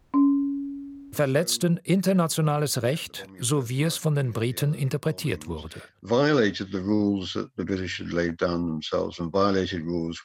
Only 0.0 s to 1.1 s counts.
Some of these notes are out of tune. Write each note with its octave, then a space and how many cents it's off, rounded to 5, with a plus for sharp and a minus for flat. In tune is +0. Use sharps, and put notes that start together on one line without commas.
C#4 +15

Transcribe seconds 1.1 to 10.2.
verletzten internationales Recht, so wie es von den Briten interpretiert wurde. Violated the rules that the British had laid down themselves and violated rules